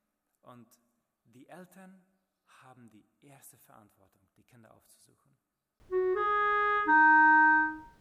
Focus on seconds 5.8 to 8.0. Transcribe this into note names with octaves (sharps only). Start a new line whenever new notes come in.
F#4
G#4
D#4